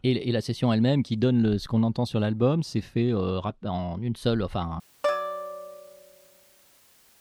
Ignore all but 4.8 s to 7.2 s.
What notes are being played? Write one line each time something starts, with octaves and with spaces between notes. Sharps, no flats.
F#3 D5